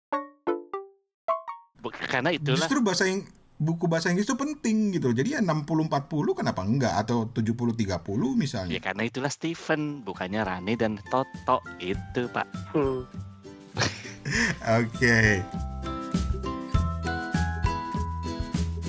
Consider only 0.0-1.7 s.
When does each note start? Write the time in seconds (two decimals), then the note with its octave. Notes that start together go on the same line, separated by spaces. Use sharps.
0.12 D4 C#5 C#6 A#6
0.47 D4 F4 A4 B4
0.73 G4
1.28 E5 C6 C#6
1.48 A#5 C#6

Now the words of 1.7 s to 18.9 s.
bu- karena itulah Justru bahasa Ing- buku bahasa Inggris itu penting gitu. Jadi ya 60-40 kenapa enggak? Atau 70-30 misalnya. ya karena itulah Steven bukannya Rani dan Toto itu pak Hmm. Oke.